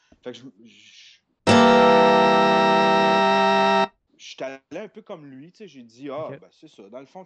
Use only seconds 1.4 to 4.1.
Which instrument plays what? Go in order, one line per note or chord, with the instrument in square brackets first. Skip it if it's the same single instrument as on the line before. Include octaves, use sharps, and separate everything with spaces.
[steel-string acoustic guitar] E3 A#3 A4 [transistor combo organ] G3 E5 A#5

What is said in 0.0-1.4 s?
Fait que je,